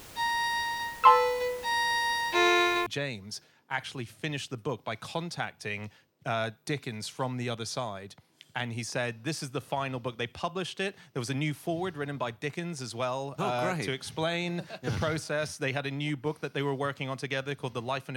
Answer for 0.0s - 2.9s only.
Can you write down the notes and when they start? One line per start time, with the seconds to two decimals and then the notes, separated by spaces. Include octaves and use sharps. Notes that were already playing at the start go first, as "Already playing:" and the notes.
0.17 A#5
1.04 B4 A5 C6 E6
1.64 A#5
2.32 F4 A4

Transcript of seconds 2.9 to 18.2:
James actually finished the book by contacting uh, Dickens from the other side. And he said, This is the final book. They published it. There was a new forward written by Dickens as well Oh, uh, to explain the process. They had a new book that they were working on together called The Life and